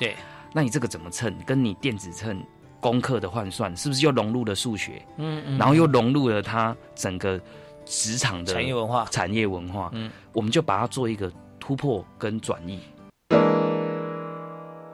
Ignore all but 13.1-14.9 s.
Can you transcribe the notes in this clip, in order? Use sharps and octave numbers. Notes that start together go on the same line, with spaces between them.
E3 G#3 A#3 D4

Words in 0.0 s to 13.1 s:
对，那你这个怎么称？跟你电子秤功课的换算，是不是又融入了数学？嗯嗯，然后又融入了它整个职场的产业文化，产业文化，嗯，我们就把它做一个突破跟转移。